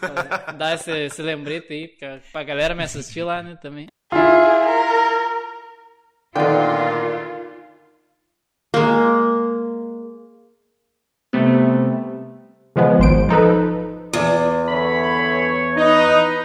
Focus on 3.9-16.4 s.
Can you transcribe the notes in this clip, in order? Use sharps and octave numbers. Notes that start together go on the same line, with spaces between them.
E4 F4 G#4
A#4
A#2 D3 D#3 B3 F4 G5
G#3 A#3
C3 G3 A3 B3
C#3 F3 G#3 B3
G#1 C5 D7
F3 D#4 A4 B4
E2 D5
D3 E3 C#5 B5
D#4 B4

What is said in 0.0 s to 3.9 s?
dar esse, esse lembrete aí pra, pra galera me assistir lá, né, também.